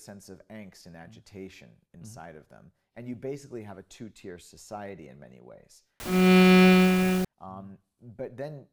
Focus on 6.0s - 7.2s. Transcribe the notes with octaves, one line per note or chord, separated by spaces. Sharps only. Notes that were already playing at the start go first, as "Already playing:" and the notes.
F#3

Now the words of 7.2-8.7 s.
Mm-hmm. Um, but then,